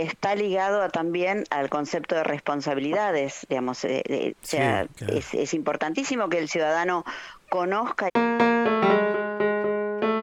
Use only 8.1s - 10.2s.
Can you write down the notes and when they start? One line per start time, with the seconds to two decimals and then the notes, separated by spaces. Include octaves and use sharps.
8.15 A#3
8.40 A#3
8.65 A3
8.82 G3
8.90 G#3
9.14 G#3
9.40 G#3
9.64 G#3
10.02 A3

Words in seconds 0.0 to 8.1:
está ligado a- también al concepto de responsabilidades, digamos, eh, eh, sea, claro. es, es importantísimo que el ciudadano conozca